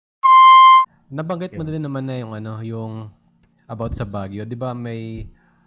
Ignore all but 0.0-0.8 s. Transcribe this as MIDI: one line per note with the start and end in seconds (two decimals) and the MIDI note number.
0.25 0.81 84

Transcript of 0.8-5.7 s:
Nabanggit mo din naman na yung ano, yung about sa Baguio. 'Di ba may